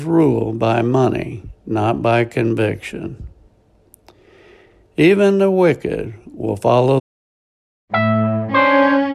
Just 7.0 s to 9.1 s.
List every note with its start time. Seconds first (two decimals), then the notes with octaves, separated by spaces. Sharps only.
7.94 A2 E5
8.54 C#4 D4 C5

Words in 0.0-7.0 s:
ruled by money, not by conviction. Even the wicked will follow